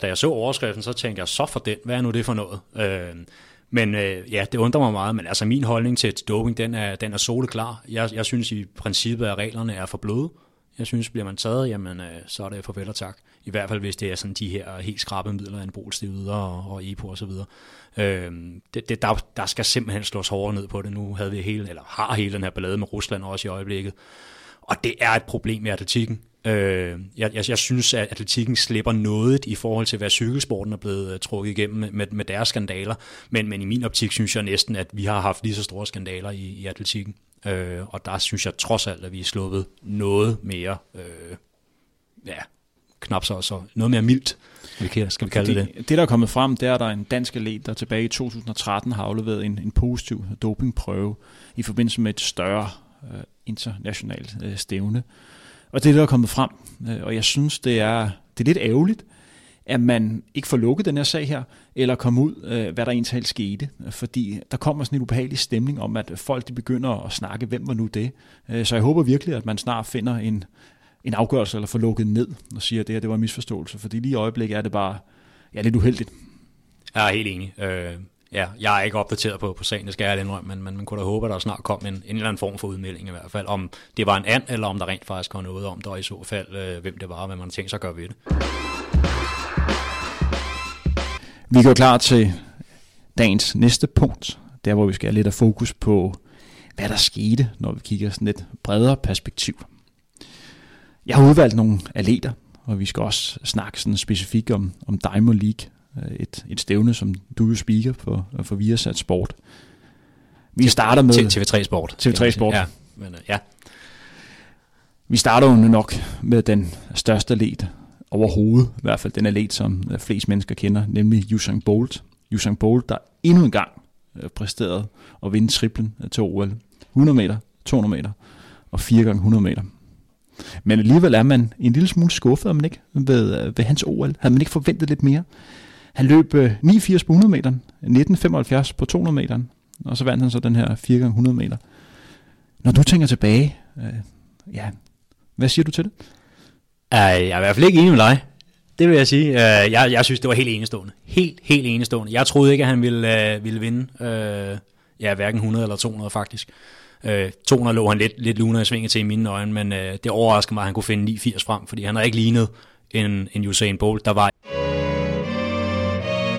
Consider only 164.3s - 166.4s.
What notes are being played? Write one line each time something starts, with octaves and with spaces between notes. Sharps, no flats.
D#2 D3 F3 G#3 B4 C#5
F#2 D#3 G3 A#3 C5 D5
A#2 F#3 A#3 C#5 D#5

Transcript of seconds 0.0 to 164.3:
da jeg så overskriften, så tænkte jeg, så for den, hvad er nu det for noget? Øh, men øh, ja, det undrer mig meget, men altså min holdning til, doping, den er, den er soleklar. Jeg, jeg synes i princippet, at reglerne er for bløde. Jeg synes, bliver man taget, jamen øh, så er det farvel og tak. I hvert fald, hvis det er sådan de her helt skrabe midler, anabolsteroider og, og EPO og så videre. Øh, det, det, der, der skal simpelthen slås hårdere ned på det. Nu havde vi hele, eller har hele den her ballade med Rusland også i øjeblikket. Og det er et problem i atletikken. Øh, jeg, jeg, jeg synes, at atletikken slipper noget i forhold til, hvad cykelsporten er blevet uh, trukket igennem med, med deres skandaler. Men, men i min optik synes jeg næsten, at vi har haft lige så store skandaler i, i atletikken. Øh, og der synes jeg trods alt, at vi er sluppet noget mere, øh, ja, knap så, så noget mere mildt, skal vi kalde det det. Det, der er kommet frem, det er, at der er en dansk atlet, der tilbage i 2013 har afleveret en, en positiv dopingprøve i forbindelse med et større øh, internationalt øh, stævne. Og det er det, der er kommet frem. Øh, og jeg synes, det er, det er lidt ærgerligt, at man ikke får lukket den her sag her, eller komme ud, øh, hvad der egentlig skete. Fordi der kommer sådan en ubehagelig stemning om, at folk de begynder at snakke, hvem var nu det. Øh, så jeg håber virkelig, at man snart finder en, en afgørelse, eller får lukket ned, og siger, at det her det var en misforståelse. Fordi lige i øjeblikket er det bare ja, lidt uheldigt. Jeg er helt enig. Øh, ja, jeg er ikke opdateret på, på sagen, det skal jeg indrømme, men, men man kunne da håbe, at der snart kom en, en eller anden form for udmelding i hvert fald, om det var en and, eller om der rent faktisk var noget om der i så fald, øh, hvem det var, og hvad man tænkte sig at gøre ved det. Vi går klar til dagens næste punkt, der hvor vi skal have lidt af fokus på, hvad der skete, når vi kigger sådan lidt bredere perspektiv. Jeg har udvalgt nogle atleter, og vi skal også snakke sådan specifikt om, om Diamond League, et, et stævne, som du jo speaker for, for Viasat Sport. Vi starter med... TV3 Sport. TV3 Sport. Ja, men, ja. Vi starter jo nok med den største atlet overhovedet, i hvert fald den atlet, som flest mennesker kender, nemlig Usain Bolt. Usain Bolt, der endnu en gang øh, præsterede at vinde triplen til OL. 100 meter, 200 meter og 4 gange 100 meter. Men alligevel er man en lille smule skuffet, om man ikke ved, øh, ved hans OL. Havde man ikke forventet lidt mere? Han løb øh, 89 på 100 meter, 1975 på 200 meter, og så vandt han så den her 4 x 100 meter. Når du tænker tilbage, øh, ja, hvad siger du til det? Uh, jeg er i hvert fald ikke enig med dig. Det vil jeg sige. Uh, jeg, jeg synes, det var helt enestående. Helt, helt enestående. Jeg troede ikke, at han ville, uh, ville vinde. Uh, ja, hverken 100 eller 200 faktisk. Uh, 200 lå han lidt, lidt luner i svinget til i mine øjne, men uh, det overrasker mig, at han kunne finde 89 frem, fordi han har ikke lignet end, end Usain Bolt, der var